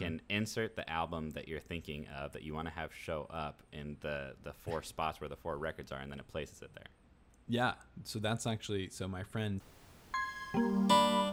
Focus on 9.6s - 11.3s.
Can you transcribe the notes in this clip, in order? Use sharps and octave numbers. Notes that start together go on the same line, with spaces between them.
C6 G#6
G3 A#3
D4 B5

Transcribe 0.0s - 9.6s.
can insert the album that you're thinking of that you want to have show up in the the four spots where the four records are, and then it places it there. Yeah. So that's actually so my friend